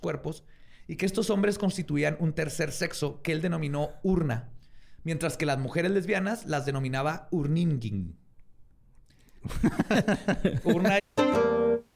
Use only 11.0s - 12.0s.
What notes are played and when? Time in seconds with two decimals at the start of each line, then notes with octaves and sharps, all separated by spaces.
11.18 C4 D4 C5
11.32 E2 G3 A#3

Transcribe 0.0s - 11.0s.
cuerpos y que estos hombres constituían un tercer sexo que él denominó urna, mientras que las mujeres lesbianas las denominaba urningin. urna